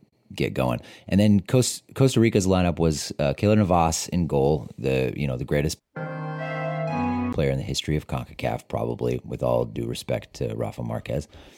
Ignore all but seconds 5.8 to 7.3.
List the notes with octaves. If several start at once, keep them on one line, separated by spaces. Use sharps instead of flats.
D#3 C4 D4 C5
E5 F5
F#2 B3 C#4 G#5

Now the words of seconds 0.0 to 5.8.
get going. And then Costa, Rica's lineup was uh, Navas in goal, the you know the greatest